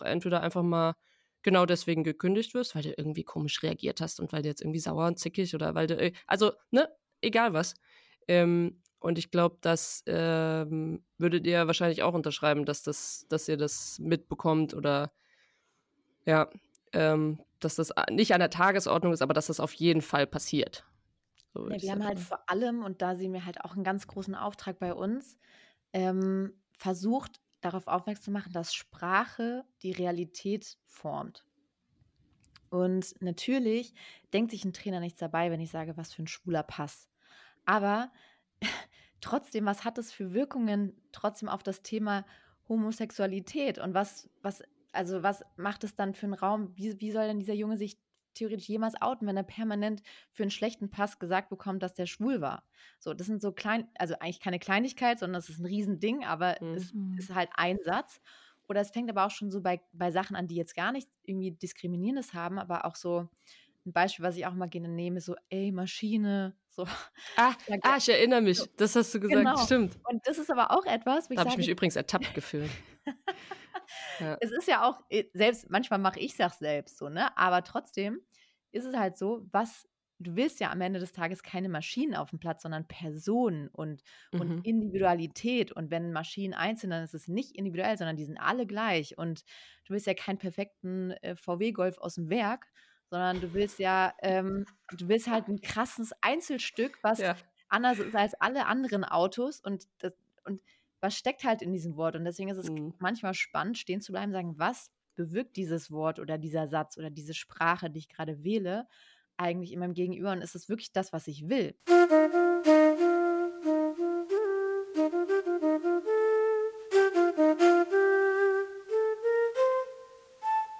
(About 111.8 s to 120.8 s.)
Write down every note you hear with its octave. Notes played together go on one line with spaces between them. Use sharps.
F4
D#4
F4
D#4
F4
D#4
F4
G4
A4
G4
D#4
F4
G4
F4
D#4
F4
A4
G4
F4
D#4
F4
G4
A4
A#4
C5
A5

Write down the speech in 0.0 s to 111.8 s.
entweder einfach mal genau deswegen gekündigt wirst, weil du irgendwie komisch reagiert hast und weil du jetzt irgendwie sauer und zickig oder weil du äh, also ne egal was. Ähm, und ich glaube, das ähm, würdet ihr wahrscheinlich auch unterschreiben, dass das, dass ihr das mitbekommt oder ja, ähm, dass das nicht an der Tagesordnung ist, aber dass das auf jeden Fall passiert. So Ja, wir haben halt vor allem, und da sehen wir halt auch einen ganz großen Auftrag bei uns, ähm, versucht, darauf aufmerksam zu machen, dass Sprache die Realität formt. Und natürlich denkt sich ein Trainer nichts dabei, wenn ich sage, was für ein schwuler Pass. Aber trotzdem, was hat das für Wirkungen trotzdem auf das Thema Homosexualität? Und was, was, also was macht es dann für einen Raum? Wie, wie soll denn dieser Junge sich theoretisch jemals outen, wenn er permanent für einen schlechten Pass gesagt bekommt, dass der schwul war? So, das sind so klein, also eigentlich keine Kleinigkeit, sondern es ist ein Riesending, aber Mhm. es ist halt ein Satz. Oder es fängt aber auch schon so bei, bei Sachen an, die jetzt gar nicht irgendwie Diskriminierendes haben, aber auch so ein Beispiel, was ich auch mal gerne nehme, ist so, ey, Maschine, so. Ah, Ja, ah, ich erinnere mich. Das hast du gesagt, Genau. stimmt. Und das ist aber auch etwas, wo ich Da habe ich mich übrigens ertappt gefühlt. ja. es ist ja auch, äh, selbst, manchmal mache ich es selbst so, ne? Aber trotzdem ist es halt so, was, du willst ja am Ende des Tages keine Maschinen auf dem Platz, sondern Personen und, Mhm. und Individualität. Und wenn Maschinen einzeln, dann ist es nicht individuell, sondern die sind alle gleich. Und du willst ja keinen perfekten äh, VW-Golf aus dem Werk, sondern du willst ja, ähm, du willst halt ein krasses Einzelstück, was Ja. anders ist als alle anderen Autos. Und das, und was steckt halt in diesem Wort? Und deswegen ist es Mhm. manchmal spannend, stehen zu bleiben, sagen, was bewirkt dieses Wort oder dieser Satz oder diese Sprache, die ich gerade wähle, eigentlich in meinem Gegenüber und ist es wirklich das, was ich will?